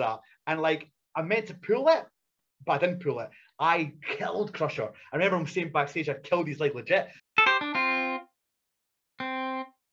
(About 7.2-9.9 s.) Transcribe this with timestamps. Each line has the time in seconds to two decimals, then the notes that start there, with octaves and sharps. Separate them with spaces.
7.38 A4
7.46 G4 C5
7.61 D4
7.75 C4 F4
9.20 C4